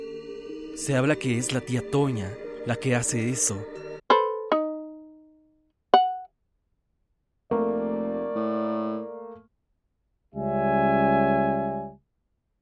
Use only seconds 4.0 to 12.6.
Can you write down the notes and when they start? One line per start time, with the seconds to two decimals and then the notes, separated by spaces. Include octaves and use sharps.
4.10 A4 B4 C5
4.52 D#4
5.94 F#5
7.51 F1 A3 A#3 D5
8.36 A2
10.35 C#2 G3 C#4 E5 G#5